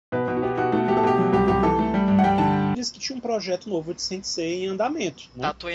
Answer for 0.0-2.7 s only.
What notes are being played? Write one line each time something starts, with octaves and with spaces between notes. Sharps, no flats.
B2 B4
B2
F#4
B3 G4
B2 F#4
A3 F#4
A3 G4
A4
B2 G4
F#3
C2 G4
C2 G4
E3 A4
A3
G3
G2
F#5
G3 G5
D3 A5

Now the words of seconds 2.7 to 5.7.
disse que tinha um projeto novo de Sensei em andamento. Né? Da Toei